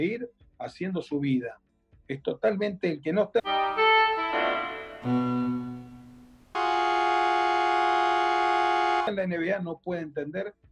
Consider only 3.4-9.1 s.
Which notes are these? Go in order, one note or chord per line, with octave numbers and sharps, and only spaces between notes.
G3 D#4 G4
A4
E4
B2 A3 C4 D4 E4 F4
B2
F4 F#4 G#4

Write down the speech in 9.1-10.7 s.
en la NBA no puede entender